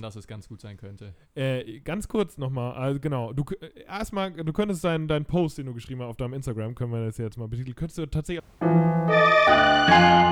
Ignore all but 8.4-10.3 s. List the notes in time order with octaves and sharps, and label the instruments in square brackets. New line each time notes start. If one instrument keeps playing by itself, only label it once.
[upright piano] E3 F3
[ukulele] A4 [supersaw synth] D#5 D6 A6
[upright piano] D2 [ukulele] G5 [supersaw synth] F#6
[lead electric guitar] F2 F4 [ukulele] D#5 G#5 [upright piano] G#6 C7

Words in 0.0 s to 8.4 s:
dass es ganz gut sein könnte. Äh, ganz kurz nochmal, also genau, du äh, erstmal, du könntest deinen dein Post, den du geschrieben hast auf deinem Instagram, können wir das jetzt mal betiteln, könntest du tatsächlich